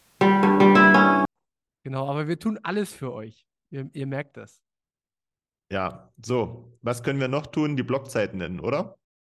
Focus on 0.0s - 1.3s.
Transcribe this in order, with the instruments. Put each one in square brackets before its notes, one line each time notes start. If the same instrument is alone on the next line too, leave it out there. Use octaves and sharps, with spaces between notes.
[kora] G3
G2
G3
E4
C#4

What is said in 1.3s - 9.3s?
Genau, aber wir tun alles für euch. Ihr, ihr merkt das. Ja, so. Was können wir noch tun? Die Blockzeit nennen, oder?